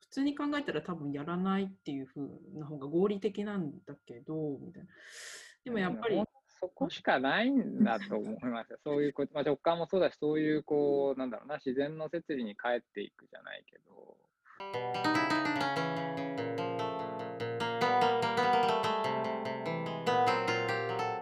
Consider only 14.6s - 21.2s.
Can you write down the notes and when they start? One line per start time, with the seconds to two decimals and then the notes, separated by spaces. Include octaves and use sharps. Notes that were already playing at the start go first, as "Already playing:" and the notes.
Already playing: G3
14.73 B2
14.94 G3
15.04 D#4
15.14 C#3 E4
15.30 C#3 D#4
15.45 D4
15.56 C#3 C#4
15.76 E3 C#4
15.96 C#3
16.17 C#3
16.38 A#2
16.58 F3
16.79 A3
16.99 A#2
17.19 A#2
17.40 A#2
17.60 A#2 A#3
17.81 G3 B3
18.01 G3 A#3
18.22 G3 A#3
18.37 B3
18.43 G3
18.53 A#3
18.63 G3
18.68 A3
18.83 G#3 A3
19.04 C3
19.24 C3
19.45 C3
19.66 E3
19.86 G#3
20.06 A#2 B3
20.27 F#3 C4
20.47 A#2 F4
20.68 A#2 G4
20.89 F#3
20.99 A4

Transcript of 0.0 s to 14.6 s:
普通に考えたら多分やらないっていう風な方が合理的なんだけど、みたいな。でもやっぱり。そこしかないんだと思いますよ。そういうこと、まあ、直感もそうだし、そういうこう、なんだろうな、自然の摂理に帰っていくじゃないけど、